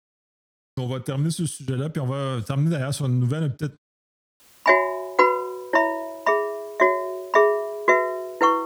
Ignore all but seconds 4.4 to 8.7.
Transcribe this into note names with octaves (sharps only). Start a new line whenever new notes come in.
F#4 C#5 E5 G#5 B5
F#4 B4 F#5 B5
E4 C#5 E5 B5
G#4 E5 B5
F#4 C#5 E5
G#4 E5 B5
F#4 B4 E5
E4 B4 F#5 C#6